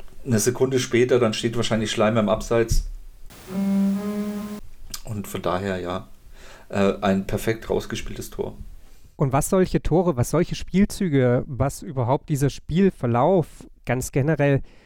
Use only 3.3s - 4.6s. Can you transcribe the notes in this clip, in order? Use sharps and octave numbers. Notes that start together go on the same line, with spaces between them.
G3
G#3